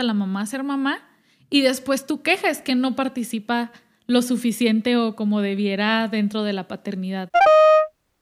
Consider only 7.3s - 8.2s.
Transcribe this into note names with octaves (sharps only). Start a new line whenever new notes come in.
F5
G5
D#5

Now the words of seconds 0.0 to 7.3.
la mamá ser mamá y después tú quejas que no participa lo suficiente o como debiera dentro de la paternidad,